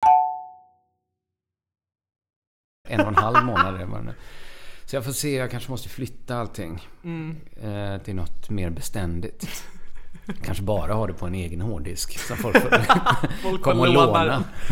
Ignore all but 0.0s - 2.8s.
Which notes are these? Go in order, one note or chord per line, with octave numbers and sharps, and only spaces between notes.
F#5 A5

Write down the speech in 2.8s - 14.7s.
En och en halv månad. Så jag får se, jag kanske måste flytta allting eh, till något mer beständigt. Kanske bara ha det på en egen hårddisk som folk får Folk komma och låna.